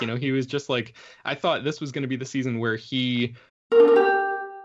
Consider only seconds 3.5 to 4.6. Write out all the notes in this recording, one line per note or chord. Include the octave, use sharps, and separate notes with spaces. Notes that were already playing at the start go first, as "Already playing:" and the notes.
A#4
D4
A#4
G4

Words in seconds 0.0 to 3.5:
you know, he was just like, I thought this was going to be the season where he